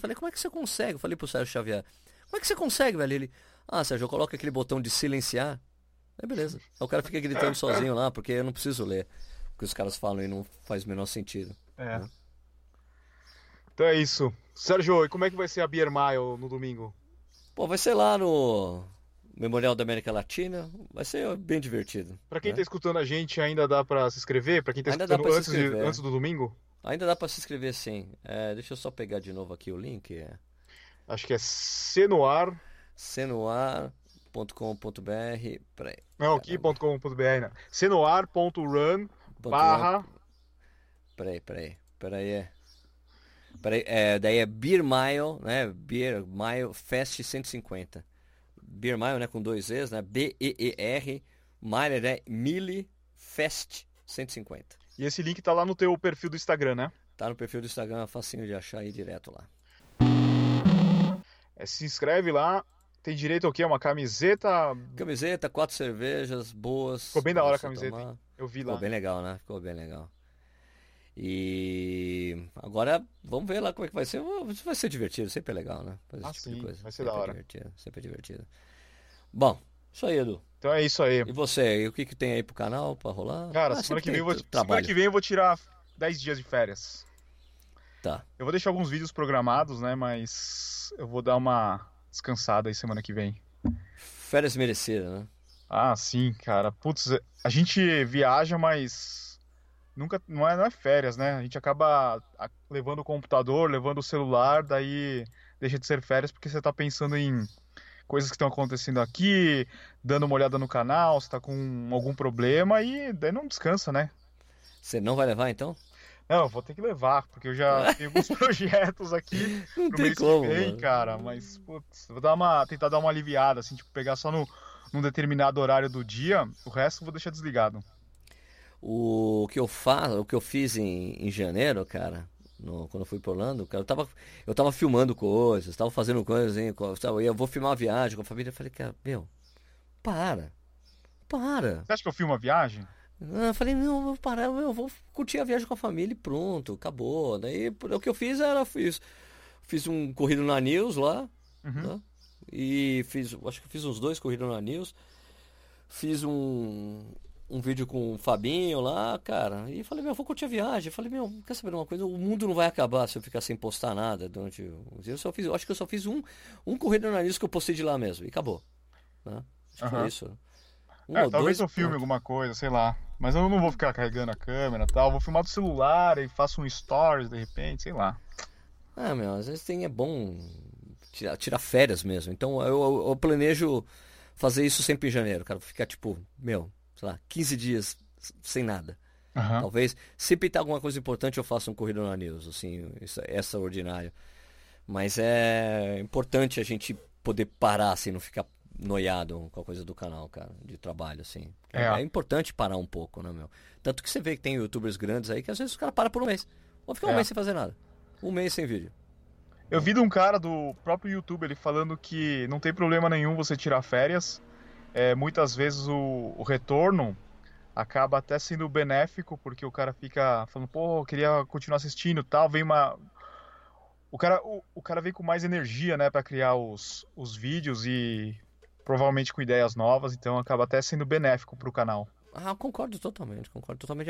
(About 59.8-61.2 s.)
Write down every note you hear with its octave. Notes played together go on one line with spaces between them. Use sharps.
B2 B3 D4
E3 F#3 G3